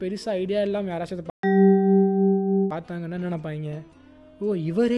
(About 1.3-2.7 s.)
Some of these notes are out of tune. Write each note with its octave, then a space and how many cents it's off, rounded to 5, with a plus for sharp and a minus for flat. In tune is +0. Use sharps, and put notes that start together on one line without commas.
G3 -35 G4 +0